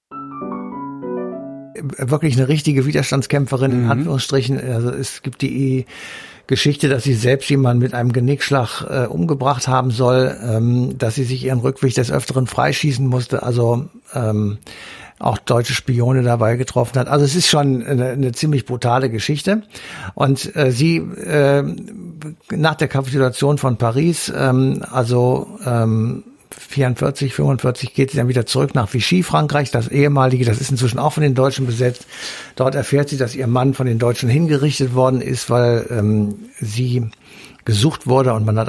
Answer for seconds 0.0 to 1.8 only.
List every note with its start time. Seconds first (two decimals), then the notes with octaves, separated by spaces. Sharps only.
0.11 C#3 E6
0.31 D6
0.41 G3 B3 D4
0.52 C#6
0.72 C#3 B5
1.01 F#3 B3 B4
1.17 D5
1.31 C#3 E5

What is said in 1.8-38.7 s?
wirklich eine richtige Widerstandskämpferin, mhm. in Anführungsstrichen. Also es gibt die Geschichte, dass sie selbst jemanden mit einem Genickschlag äh, umgebracht haben soll, ähm, dass sie sich ihren Rückweg des Öfteren freischießen musste, also ähm, auch deutsche Spione dabei getroffen hat. Also es ist schon eine, eine ziemlich brutale Geschichte. Und äh, sie äh, nach der Kapitulation von Paris, ähm, also ähm, 44, 45 geht sie dann wieder zurück nach Vichy, Frankreich, das ehemalige, das ist inzwischen auch von den Deutschen besetzt. Dort erfährt sie, dass ihr Mann von den Deutschen hingerichtet worden ist, weil ähm, sie gesucht wurde und man hat